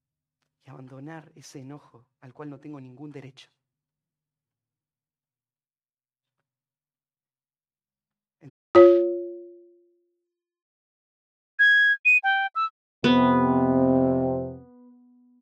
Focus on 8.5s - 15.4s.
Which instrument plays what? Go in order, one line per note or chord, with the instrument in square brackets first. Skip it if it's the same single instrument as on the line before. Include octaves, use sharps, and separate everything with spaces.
[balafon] F4 C#5
[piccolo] G#6
D#7
G5
E6
[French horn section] F2 C3 C4 [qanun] B3